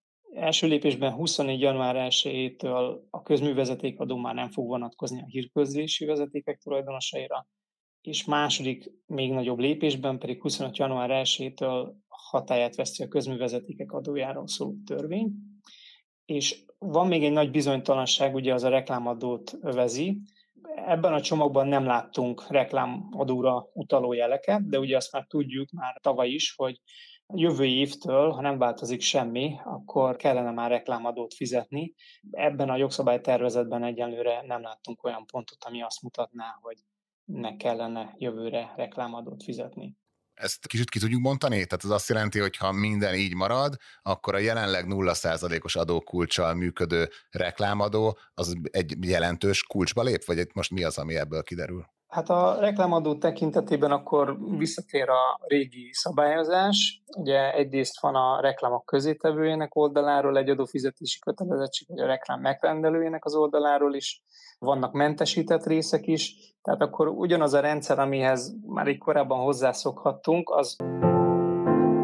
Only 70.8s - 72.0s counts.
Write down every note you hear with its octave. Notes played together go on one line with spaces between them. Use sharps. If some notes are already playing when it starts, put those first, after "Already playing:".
Already playing: C3 F3 C4 F4 A4
C3 F3 C4 F4 A4
D#3 A3 C4 F4 C5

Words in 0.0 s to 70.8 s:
Első lépésben 24. január 1-től a közművezetékadó már nem fog vonatkozni a hírközlési vezetékek tulajdonosaira, és második, még nagyobb lépésben pedig 25. január 1-től hatáját veszi a közművezetékek adójáról szóló törvény. És van még egy nagy bizonytalanság, ugye az a reklámadót övezi. Ebben a csomagban nem láttunk reklámadóra utaló jeleket, de ugye azt már tudjuk már tavaly is, hogy jövő évtől, ha nem változik semmi, akkor kellene már reklámadót fizetni. Ebben a jogszabálytervezetben egyenlőre nem láttunk olyan pontot, ami azt mutatná, hogy ne kellene jövőre reklámadót fizetni. Ezt kicsit ki tudjuk mondani? Tehát az azt jelenti, hogy ha minden így marad, akkor a jelenleg 0%-os adókulcsal működő reklámadó az egy jelentős kulcsba lép, vagy most mi az, ami ebből kiderül? Hát a reklámadó tekintetében akkor visszatér a régi szabályozás. Ugye egyrészt van a reklámok közétevőjének oldaláról egy adófizetési kötelezettség, vagy a reklám megrendelőjének az oldaláról is, vannak mentesített részek is, tehát akkor ugyanaz a rendszer, amihez már egy korábban hozzászokhattunk, az,